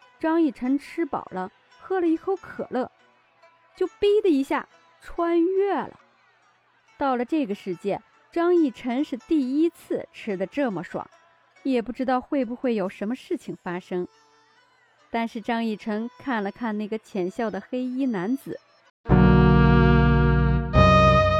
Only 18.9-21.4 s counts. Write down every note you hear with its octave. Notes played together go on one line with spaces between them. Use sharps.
B1 D3 F#3 A#3
C2 F#2 D#5